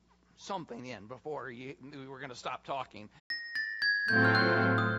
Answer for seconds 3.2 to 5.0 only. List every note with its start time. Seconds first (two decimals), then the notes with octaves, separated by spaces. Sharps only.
3.30 A#6
3.55 A6
3.82 G#6
4.08 A2 F#3 A3 C4 F4 G6
4.25 F6
4.35 F#6
4.78 D#6